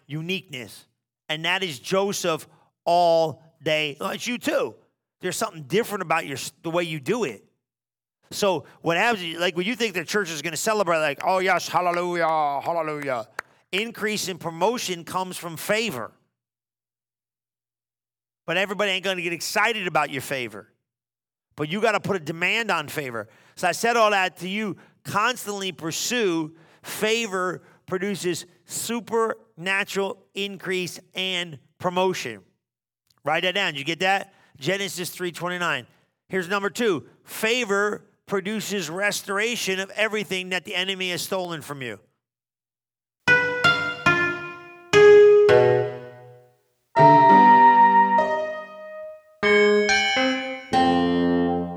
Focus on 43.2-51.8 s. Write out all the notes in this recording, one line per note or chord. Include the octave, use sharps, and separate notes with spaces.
B4
F5
F4
G#4
B2
D3 G4 E5 A#5
G3 B3
D#5
G#3 G#6 C#7 G7
G5 A6 D7 F#7
C4
F2 C4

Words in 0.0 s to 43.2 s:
uniqueness. And that is Joseph all day. It's you too. There's something different about your the way you do it. So what happens, like when you think the church is going to celebrate, like, oh yes, hallelujah, hallelujah. Increase in promotion comes from favor. But everybody ain't going to get excited about your favor. But you got to put a demand on favor. So I said all that to you constantly pursue favor produces supernatural increase and promotion. Write that down. You get that? Genesis 3:29. Here's number 2. Favor produces restoration of everything that the enemy has stolen from you.